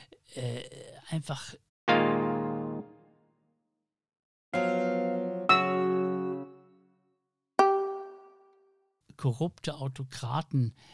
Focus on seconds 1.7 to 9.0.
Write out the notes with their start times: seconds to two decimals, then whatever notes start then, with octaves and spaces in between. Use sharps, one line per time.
1.88 D#2 A#2 G#3 A#3 F4 F5
4.54 F3 F#3 B3 F5
5.49 C#3 F#3 F#4 E6
7.59 G4